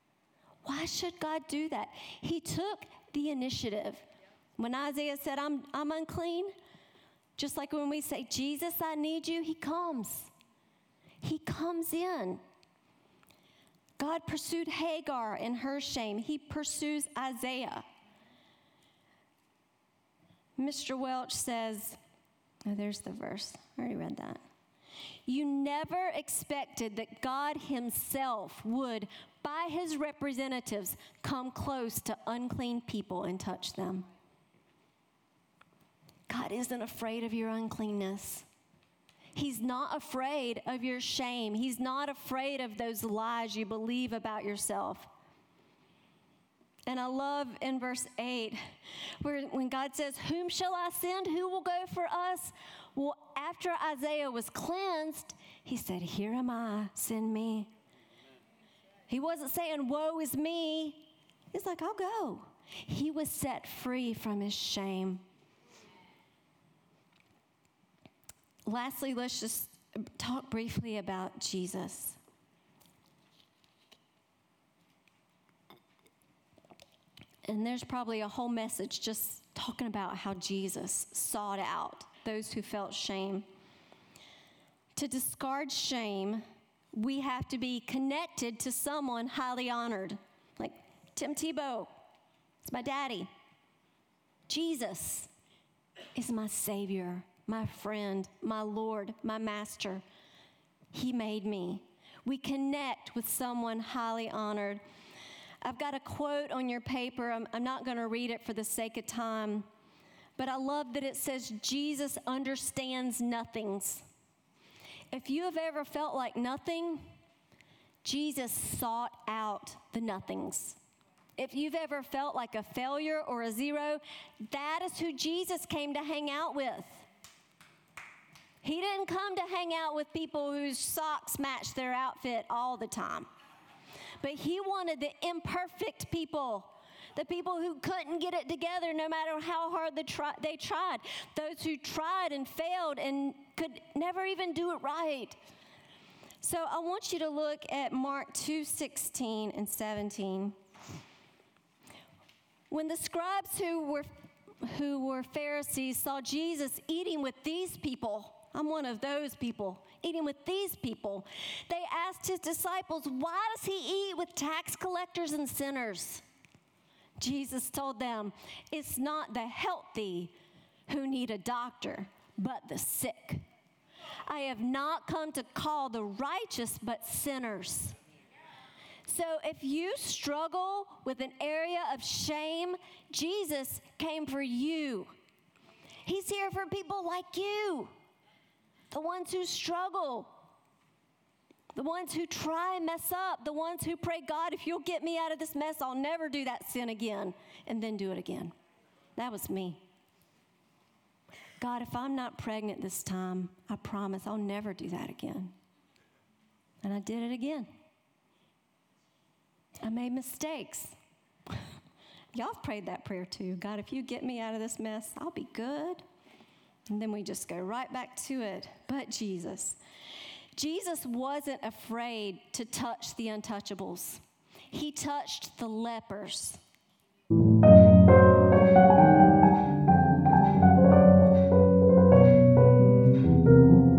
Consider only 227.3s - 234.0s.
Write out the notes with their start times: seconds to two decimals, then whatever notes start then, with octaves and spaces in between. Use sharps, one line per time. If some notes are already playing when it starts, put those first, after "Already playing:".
Already playing: A2 E3 G3
227.40 A2
227.63 F#2 D#5
227.85 F#2
228.08 F#3 C5
228.30 F#2
228.52 G3 C#5
228.75 G3 F#5
228.90 G#5
228.98 D#3 G5
229.20 G3 G5
229.43 G3 G#5
229.65 D3
229.87 F2 G5
230.09 D3
230.25 G5
230.32 G3 G#5
230.54 F#2
230.62 F#5
230.77 F#2 C5
230.84 C#5
230.92 D5
231.00 F#2
231.22 F#2 C#5
231.44 F#2
231.52 B4
231.67 F#2
231.82 B4
231.89 F#2 C5
231.97 B4
232.12 B2 C#5
232.34 B2
232.57 B2 B4
232.79 G3
233.02 C3
233.24 E2
233.46 C3 A#4
233.70 F3